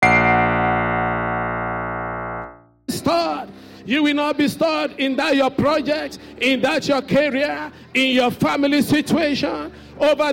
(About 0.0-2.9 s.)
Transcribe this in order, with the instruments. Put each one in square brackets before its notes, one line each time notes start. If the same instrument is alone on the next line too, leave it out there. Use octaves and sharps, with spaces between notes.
[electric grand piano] A#1 F#5 C7 D7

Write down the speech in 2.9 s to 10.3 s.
stored. You will not be stored in that your project, in that your career, in your family situation. Over